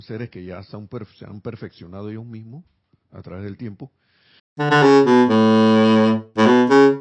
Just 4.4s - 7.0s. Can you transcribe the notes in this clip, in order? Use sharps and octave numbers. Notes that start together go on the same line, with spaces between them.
D3
D3
C#3
B2
A2
A2
B2
C#3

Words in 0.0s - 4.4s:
seres que ya se han, se han perfeccionado ellos mismos a través del tiempo